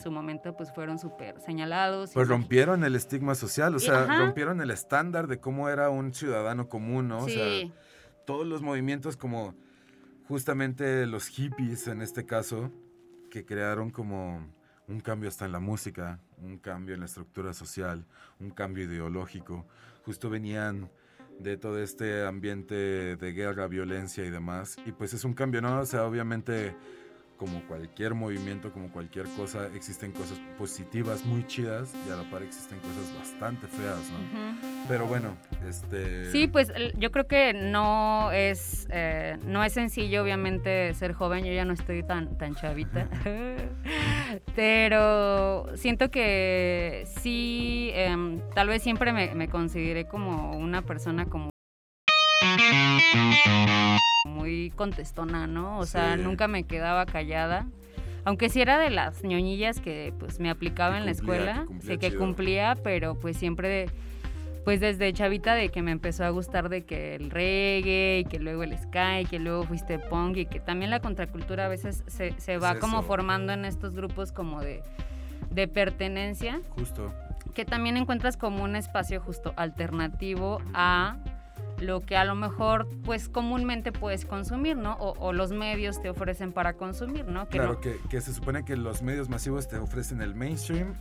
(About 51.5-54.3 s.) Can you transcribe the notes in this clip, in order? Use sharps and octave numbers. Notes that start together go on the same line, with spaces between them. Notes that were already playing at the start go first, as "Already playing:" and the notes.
D#5
F#3
A#3
C#3
E4
A#2
D4
G#2
G#2
A#5